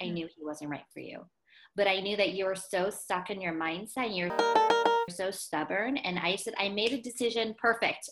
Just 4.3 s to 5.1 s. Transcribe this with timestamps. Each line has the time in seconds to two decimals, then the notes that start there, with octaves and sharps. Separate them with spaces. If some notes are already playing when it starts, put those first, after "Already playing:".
Already playing: G3 A#3 D#4
4.39 A#4
4.55 A4
4.70 A#4
4.85 A#4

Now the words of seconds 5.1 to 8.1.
so stubborn. And I said, I made a decision. Perfect.